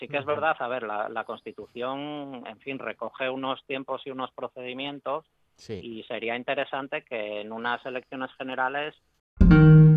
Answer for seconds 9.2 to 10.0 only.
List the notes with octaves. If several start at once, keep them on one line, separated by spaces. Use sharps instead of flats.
F3
D#3